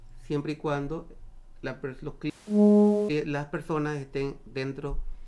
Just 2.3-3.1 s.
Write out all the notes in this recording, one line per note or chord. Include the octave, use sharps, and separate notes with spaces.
G#3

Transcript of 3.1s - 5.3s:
las personas estén dentro